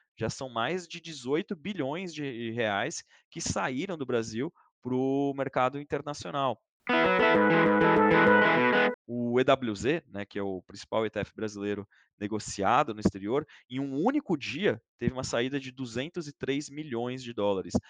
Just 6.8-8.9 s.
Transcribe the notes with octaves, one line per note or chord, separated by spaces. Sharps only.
B3 E4
F#3 B4
B3 E4 A4
G#2 B4
E3 G#3
G#2 B4
E3 G#3 A4
G#2 A4
E3 G#3 B4
G#2 B4
E3 G#3
B2
G#3 B3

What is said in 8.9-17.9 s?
o EWZ, né, que é o principal ETF brasileiro negociado no exterior, em um único dia teve uma saída de 203 milhões de dólares.